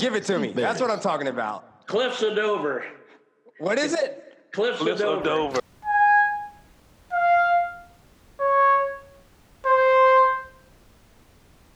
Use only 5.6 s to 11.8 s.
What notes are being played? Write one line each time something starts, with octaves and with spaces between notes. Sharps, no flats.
G#5
F5
C#5
C5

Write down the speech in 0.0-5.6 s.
Give it to me. That's what I'm talking about. Cliffs of Dover. What is it? Cliffs, Cliffs of, Dover.